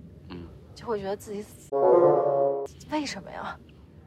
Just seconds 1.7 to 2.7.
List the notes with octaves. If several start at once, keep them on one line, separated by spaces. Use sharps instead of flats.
C#3
B2
F3
D3
C#3